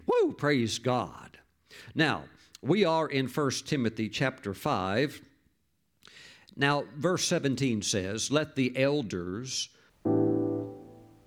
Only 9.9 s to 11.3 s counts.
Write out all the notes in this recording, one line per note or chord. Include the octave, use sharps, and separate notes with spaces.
A2 E3 B3 D4 G4